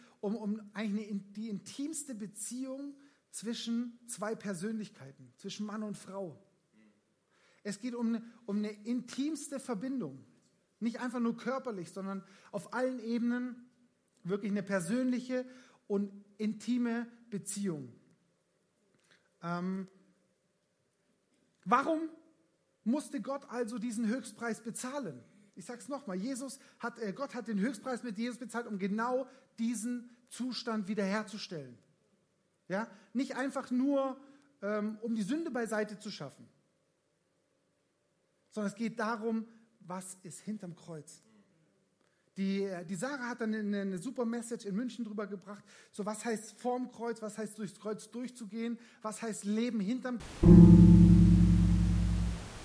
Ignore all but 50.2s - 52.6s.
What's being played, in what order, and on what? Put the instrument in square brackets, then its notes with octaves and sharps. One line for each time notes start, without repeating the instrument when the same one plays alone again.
[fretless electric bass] A#1 G#2 E3 F3